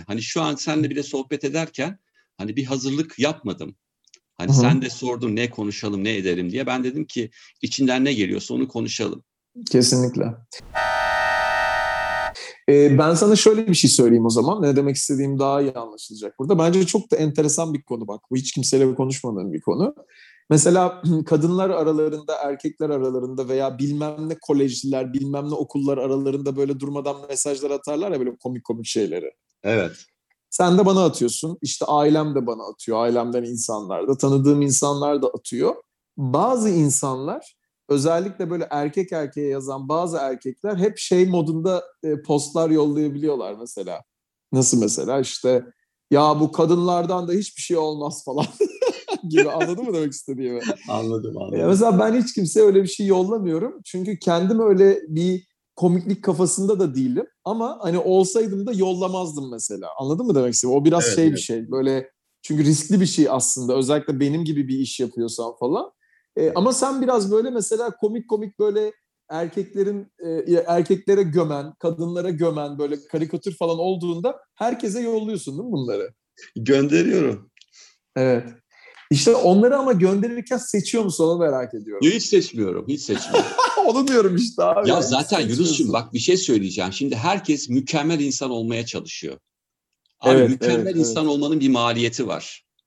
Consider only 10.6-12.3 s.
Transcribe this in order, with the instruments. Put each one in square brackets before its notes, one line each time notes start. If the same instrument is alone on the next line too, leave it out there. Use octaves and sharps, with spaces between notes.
[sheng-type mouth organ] D#5 E5 F#5 G5 A5 A#5